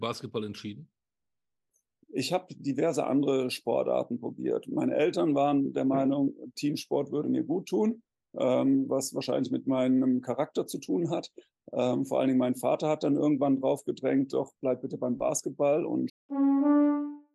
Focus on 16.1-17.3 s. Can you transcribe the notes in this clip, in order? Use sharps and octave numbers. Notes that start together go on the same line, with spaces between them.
C#4
D4